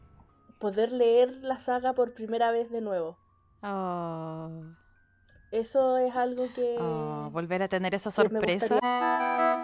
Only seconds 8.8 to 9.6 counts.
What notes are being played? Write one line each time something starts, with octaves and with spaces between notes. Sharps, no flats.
B3 B5
E4 A5
B3 G5
E4 E5